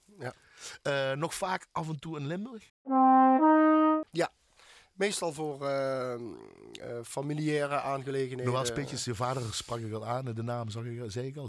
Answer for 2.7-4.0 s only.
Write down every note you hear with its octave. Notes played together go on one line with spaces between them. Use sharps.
C4
D#4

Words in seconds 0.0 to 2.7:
Ja. Uh, nog vaak af en toe in Limburg?